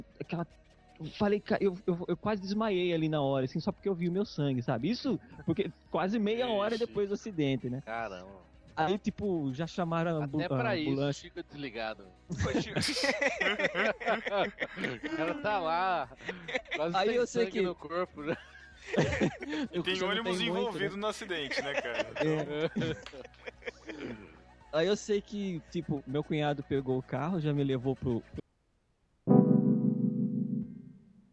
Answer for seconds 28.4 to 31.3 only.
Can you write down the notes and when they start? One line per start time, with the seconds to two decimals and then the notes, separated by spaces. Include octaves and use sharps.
29.27 C3 D#3 F#3 G3 A3 B3